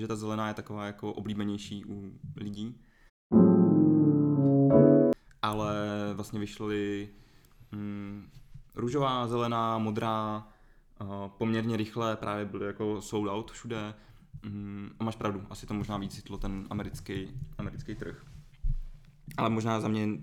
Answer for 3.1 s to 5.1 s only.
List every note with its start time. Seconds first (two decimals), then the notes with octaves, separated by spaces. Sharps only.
3.32 A2 F3 F#3 G#3 C4
3.67 D#3
4.00 D3
4.35 C#3
4.70 D3 B3 E4 G#4 C#5 E5